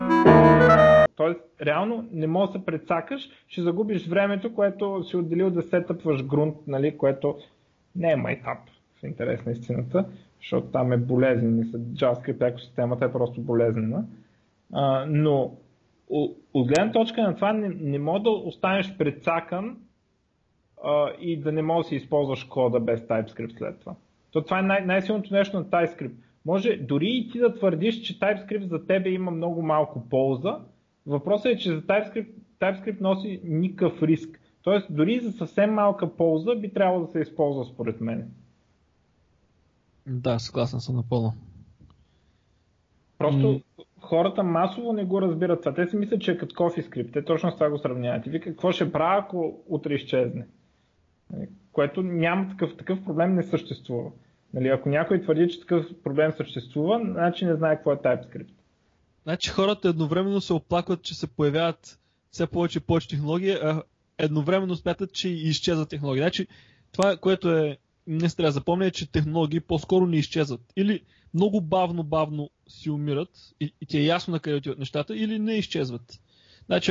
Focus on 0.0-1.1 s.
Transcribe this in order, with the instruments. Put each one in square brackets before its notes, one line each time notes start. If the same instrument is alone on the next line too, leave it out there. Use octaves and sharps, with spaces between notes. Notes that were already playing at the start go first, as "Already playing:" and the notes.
Already playing: [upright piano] F#3 B3
[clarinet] E4
[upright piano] D#2 D#3 A3 [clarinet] E4
[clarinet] E4
B4
E5
D#5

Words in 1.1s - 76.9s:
Тоест, реално не можеш да се предсакаш, ще загубиш времето, което си отделил да сетъпваш грунт, нали, което не е майтап в интерес на истината, защото там е болезнен. JavaScript екосистемата е просто болезнена. А, но от гледна точка на това не, не може да останеш предсакан а, и да не можеш да си използваш кода без TypeScript след това. То това е най- най-силното нещо на TypeScript. Може дори и ти да твърдиш, че TypeScript за тебе има много малко полза, въпросът е, че за TypeScript, TypeScript носи никакъв риск. Тоест, дори за съвсем малка полза би трябвало да се използва според мен. Да, съгласен съм напълно. Просто mm. хората масово не го разбират това. Те си мислят, че е като CoffeeScript. Те точно с това го сравняват. И вика, какво ще правя, ако утре изчезне? Нали, което няма такъв, такъв проблем не съществува. Нали, ако някой твърди, че такъв проблем съществува, значи не знае какво е TypeScript. Значи хората едновременно се оплакват, че се появяват все повече и повече технологии, а едновременно смятат, че изчезва технология. Значи това, което е не трябва да запомня, е, че технологии по-скоро не изчезват. Или много бавно-бавно си умират и, и ти е ясно на къде отиват нещата, или не изчезват. Значи